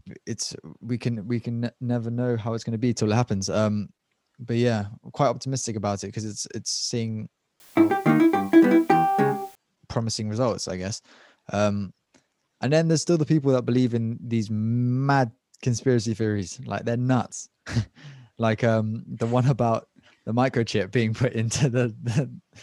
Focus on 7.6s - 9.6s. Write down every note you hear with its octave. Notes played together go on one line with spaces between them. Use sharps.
G#2 E4
G4
D#3 A#3 D#4 G4
E4
G2 G4
E4
G3 B3
E4
E2 G4
C#3 G#3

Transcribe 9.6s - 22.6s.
promising results, I guess. Um, and then there's still the people that believe in these mad conspiracy theories, like they're nuts. like um, the one about the microchip being put into the the